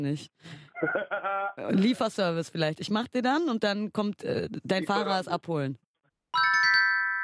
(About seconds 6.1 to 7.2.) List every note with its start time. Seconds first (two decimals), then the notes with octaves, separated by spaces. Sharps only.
6.34 B5 E6 G6
6.43 A6 C#7
6.54 A6 C#7
6.63 G6 B6
6.74 G6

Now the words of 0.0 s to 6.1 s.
nicht. Lieferservice vielleicht. Ich mach dir dann und dann kommt äh, dein. Fahrer es abholen.